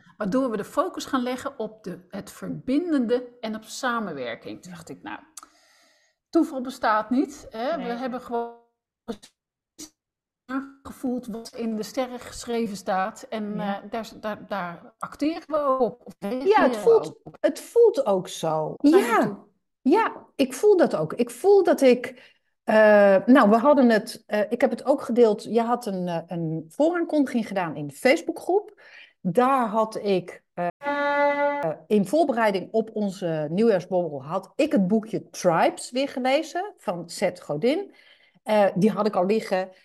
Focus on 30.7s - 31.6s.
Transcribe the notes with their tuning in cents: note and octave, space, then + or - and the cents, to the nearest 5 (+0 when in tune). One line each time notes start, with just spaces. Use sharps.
D4 -40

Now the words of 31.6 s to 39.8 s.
in voorbereiding op onze nieuwjaarsborrel. had ik het boekje Tribes weer gelezen. van Seth Godin. Die had ik al liggen.